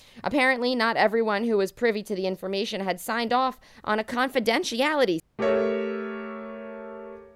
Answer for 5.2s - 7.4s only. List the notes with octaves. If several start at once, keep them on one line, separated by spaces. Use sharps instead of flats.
A3 G4 A4 A#4 C#5 E5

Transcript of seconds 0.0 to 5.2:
Apparently, not everyone who was privy to the information had signed off on a confidentiality